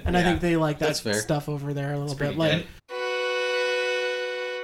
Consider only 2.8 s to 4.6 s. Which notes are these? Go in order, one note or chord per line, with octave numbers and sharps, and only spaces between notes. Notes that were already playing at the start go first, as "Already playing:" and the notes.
F#4 B4